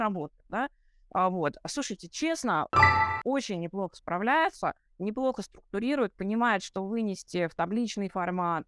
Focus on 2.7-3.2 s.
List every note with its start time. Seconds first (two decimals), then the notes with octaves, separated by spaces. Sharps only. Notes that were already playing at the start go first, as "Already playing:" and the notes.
2.73 E6
2.76 D6
2.79 A5
2.83 B6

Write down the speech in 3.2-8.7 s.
очень неплохо справляется неплохо структурирует, понимает, что вынести в табличный формат,